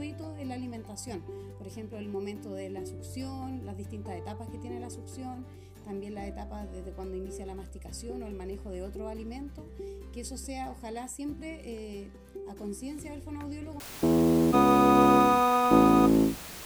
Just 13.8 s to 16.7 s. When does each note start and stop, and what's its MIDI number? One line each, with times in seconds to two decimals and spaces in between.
14.02 14.52 40
14.53 15.38 37
14.53 16.05 59
14.53 16.05 87
15.70 16.27 33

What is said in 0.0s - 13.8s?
hitos de la alimentación. Por ejemplo, el momento de la succión, las distintas etapas que tiene la succión, también la etapa desde cuando inicia la masticación o el manejo de otro alimento, que eso sea ojalá siempre eh, a conciencia del fonoaudiólogo